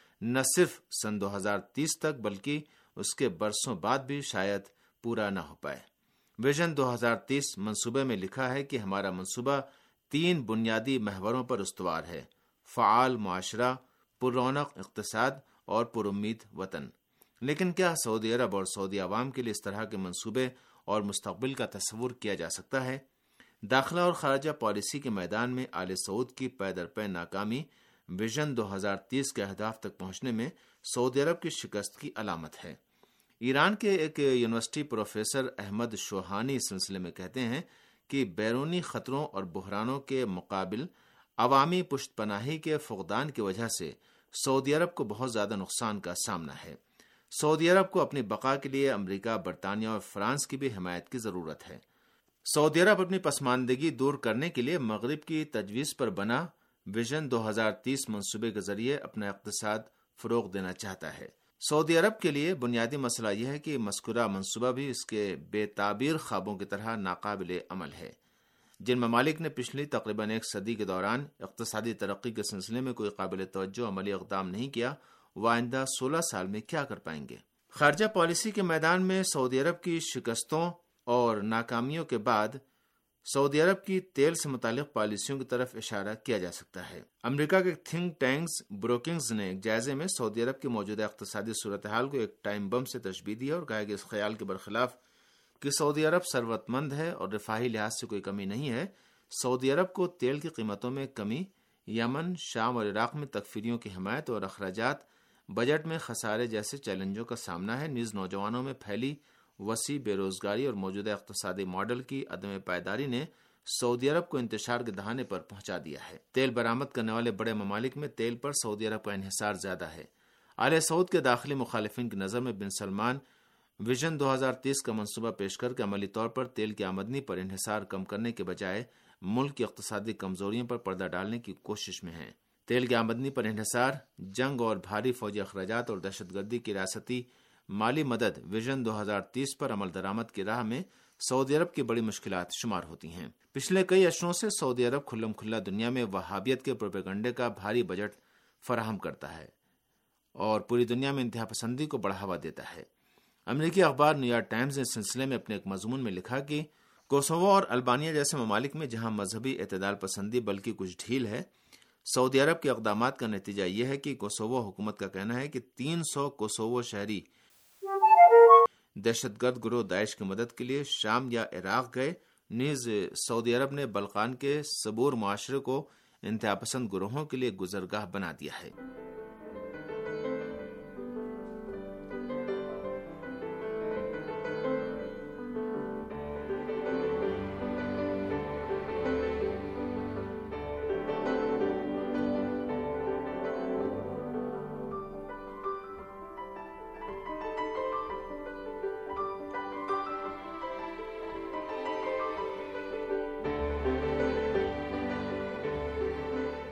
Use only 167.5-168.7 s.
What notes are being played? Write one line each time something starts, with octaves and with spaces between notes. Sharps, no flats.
G4
A5
F5
A#4
C#6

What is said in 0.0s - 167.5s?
نہ صرف سن دو ہزار تیس تک بلکہ اس کے برسوں بعد بھی شاید پورا نہ ہو پائے۔ ویژن دو ہزار تیس منصوبے میں لکھا ہے کہ ہمارا منصوبہ تین بنیادی محوروں پر استوار ہے۔ فعال معاشرہ پر رونق اقتصاد اور پر امید وطن۔ لیکن کیا سعودی عرب اور سعودی عوام کے لیے اس طرح کے منصوبے اور مستقبل کا تصور کیا جا سکتا ہے؟ داخلہ اور خارجہ پالیسی کے میدان میں آل سعود کی پیدر پے ناکامی ویژن دو ہزار تیس کے اہداف تک پہنچنے میں سعودی عرب کی شکست کی علامت ہے۔ ایران کے ایک یونیورسٹی پروفیسر احمد شوہانی اس سلسلے میں کہتے ہیں کہ بیرونی خطروں اور بحرانوں کے مقابل عوامی پشت پناہی کے فقدان کی وجہ سے سعودی عرب کو بہت زیادہ نقصان کا سامنا ہے۔ سعودی عرب کو اپنی بقا کے لیے امریکہ، برطانیہ اور فرانس کی بھی حمایت کی ضرورت ہے۔ سعودی عرب اپنی پسماندگی دور کرنے کے لیے مغرب کی تجویز پر بنا ویژن دو ہزار تیس منصوبے کے ذریعے اپنا اقتصاد فروغ دینا چاہتا ہے۔ سعودی عرب کے لیے بنیادی مسئلہ یہ ہے کہ مذکورہ منصوبہ بھی اس کے بے تعبیر خوابوں کی طرح ناقابل عمل ہے۔ جن ممالک نے پچھلی تقریباً ایک صدی کے دوران اقتصادی ترقی کے سلسلے میں کوئی قابل توجہ، عملی اقدام نہیں کیا وہ آئندہ سولہ سال میں کیا کر پائیں گے؟ خارجہ پالیسی کے میدان میں سعودی عرب کی شکستوں اور ناکامیوں کے بعد سعودی عرب کی تیل سے متعلق پالیسیوں کی طرف اشارہ کیا جا سکتا ہے۔ امریکہ کے تھنک ٹینکس بروکنگز نے ایک جائزے میں سعودی عرب کی موجودہ اقتصادی صورتحال کو ایک ٹائم بم سے تشبیح دیا اور کہا کہ اس خیال کے برخلاف کہ سعودی عرب ثروت مند ہے اور رفاہی لحاظ سے کوئی کمی نہیں ہے، سعودی عرب کو تیل کی قیمتوں میں کمی یمن، شام اور عراق میں تکفیریوں کی حمایت اور اخراجات بجٹ میں خسارے جیسے چیلنجوں کا سامنا ہے۔ نیز نوجوانوں میں پھیلی وسیع بے روزگاری اور موجودہ اقتصادی ماڈل کی عدم پائیداری نے سعودی عرب کو انتشار کے دہانے پر پہنچا دیا ہے۔ تیل برامد کرنے والے بڑے ممالک میں تیل پر سعودی عرب کا انحصار زیادہ ہے۔ اعلی سعود کے داخلی مخالفین کی نظر میں بن سلمان ویژن دو ہزار تیس کا منصوبہ پیش کر کے عملی طور پر تیل کی آمدنی پر انحصار کم کرنے کے بجائے ملک کی اقتصادی کمزوریوں پر پردہ ڈالنے کی کوشش میں ہیں۔ تیل کی آمدنی پر انحصار، جنگ اور بھاری فوجی اخراجات اور دہشت گردی کی ریاستی مالی مدد ویژن دو ہزار تیس پر عمل درامد کی راہ میں سعودی عرب کی بڑی مشکلات شمار ہوتی ہیں۔ پچھلے کئی اشروں سے سعودی عرب کھلم کھلا دنیا میں وہابیت کے پروپیگنڈے کا بھاری بجٹ فراہم کرتا ہے اور پوری دنیا میں انتہا پسندی کو بڑھاوا دیتا ہے۔ امریکی اخبار نیو یارک ٹائمز نے اس سلسلے میں اپنے ایک مضمون میں لکھا کہ کوسوو اور البانیہ جیسے ممالک میں جہاں مذہبی اعتدال پسندی بلکہ کچھ ڈھیل ہے سعودی عرب کے اقدامات کا نتیجہ یہ ہے کہ کوسوو حکومت کا کہنا ہے کہ تین سو کوسوو شہری